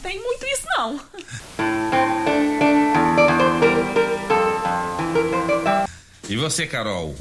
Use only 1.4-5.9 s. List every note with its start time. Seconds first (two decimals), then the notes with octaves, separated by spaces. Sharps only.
1.59 A2 A3
1.92 A2 C4
2.26 A3 D4
2.61 A3 D4
2.94 E2
3.17 D5
3.28 E2
3.40 C5
3.62 G3 A#4
3.96 G3 A#4
4.30 F2 A4
4.65 F2
4.99 E3
5.15 A#4
5.32 F2 C5
5.49 D5
5.66 G3 E5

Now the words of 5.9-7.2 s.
E você, Carol?